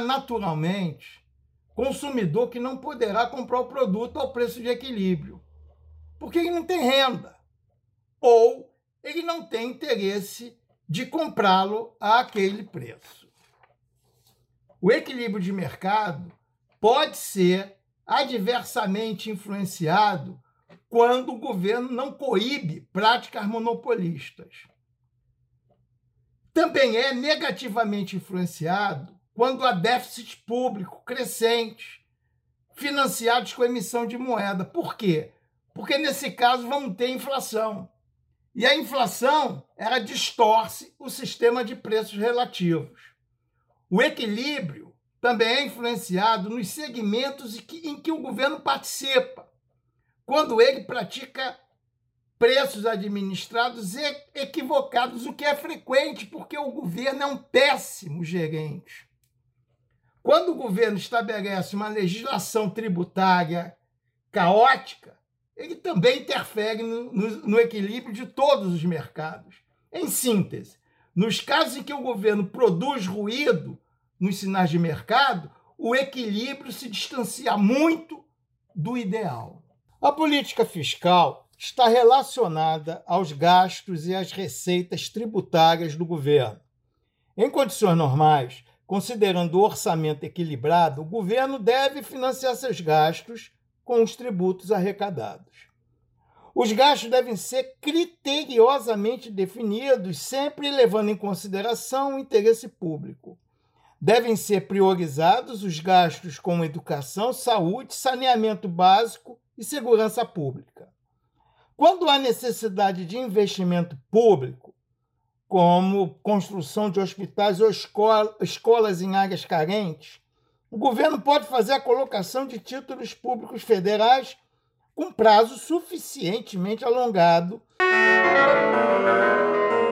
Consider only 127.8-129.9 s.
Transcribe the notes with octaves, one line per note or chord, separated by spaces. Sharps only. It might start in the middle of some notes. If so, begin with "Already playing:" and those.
Already playing: F#4
A3
F#3
D2 F4
E3 C#4
D4
A3
A#2 B3
G3
A#2
G#3
E2
G#3
A2 A#3